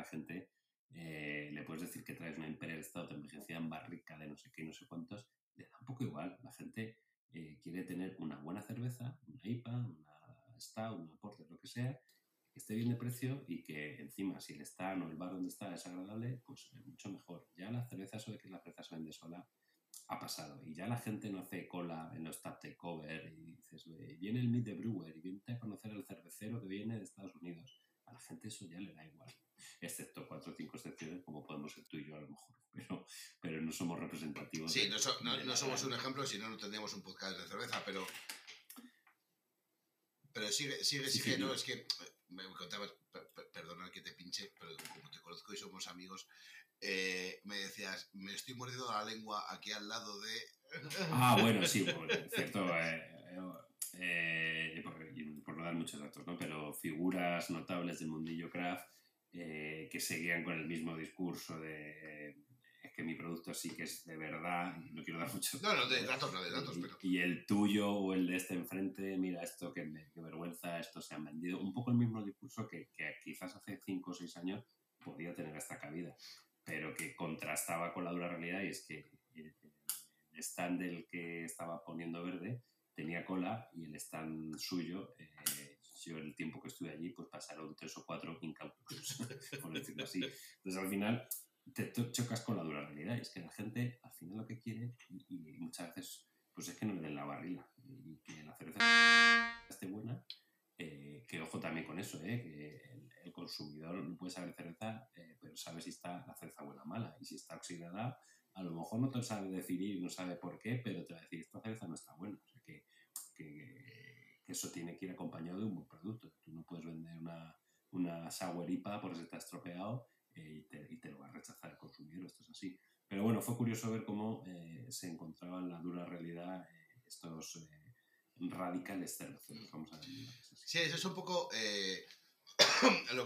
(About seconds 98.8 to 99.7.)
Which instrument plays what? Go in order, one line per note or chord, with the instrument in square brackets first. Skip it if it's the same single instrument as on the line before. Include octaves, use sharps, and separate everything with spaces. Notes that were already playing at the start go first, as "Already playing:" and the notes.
Already playing: [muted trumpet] A#3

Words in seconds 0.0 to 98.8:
gente le puedes decir que traes una Imperial Stout envejecida en barrica de no sé qué, no sé cuántos, le da un poco igual. La gente quiere tener una buena cerveza, una IPA, una Stout, una Porter, lo que sea, que esté bien de precio y que encima si el stand o el bar donde está es agradable, pues es mucho mejor. Ya la cerveza, eso de que la cerveza se vende sola, ha pasado. Y ya la gente no hace cola en los tap takeover y dices, viene el Meet the Brewer y viene a conocer al cervecero que viene de Estados Unidos. A la gente eso ya le da igual, excepto cuatro o cinco excepciones como podemos ser tú y yo a lo mejor, pero, pero no somos representativos. Sí, no, no, somos un ejemplo, si no, no tendríamos un podcast de cerveza, pero... Pero sigue, sigue, sigue, no, es que me contabas, perdona que te pinche, pero como te conozco y somos amigos, eh, me decías, me estoy mordiendo la lengua aquí al lado de... Ah, bueno, sí, por cierto, eh, eh, por, no dar muchos datos, ¿no? pero figuras notables del mundillo craft que seguían con el mismo discurso de que mi producto sí que es de verdad, no quiero dar mucho. No, no, de datos, no de datos, y, pero. Y el tuyo o el de este enfrente, mira esto que me vergüenza, esto se han vendido. Un poco el mismo discurso que, que quizás hace 5 o 6 años podía tener esta cabida, pero que contrastaba con la dura realidad y es que el, stand del que estaba poniendo verde tenía cola y el stand suyo, eh, yo el tiempo que estuve allí, pues pasaron tres o cuatro incautos, por decirlo así. Entonces al final te chocas con la dura realidad. Y es que la gente al final lo que quiere, y, muchas veces, pues es que no le den la barrila y que la cerveza